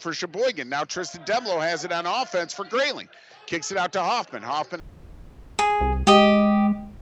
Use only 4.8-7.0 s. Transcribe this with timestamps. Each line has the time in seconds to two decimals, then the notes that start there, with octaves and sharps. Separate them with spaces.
5.59 G#4
5.81 C2
6.07 G#3 G4 D#5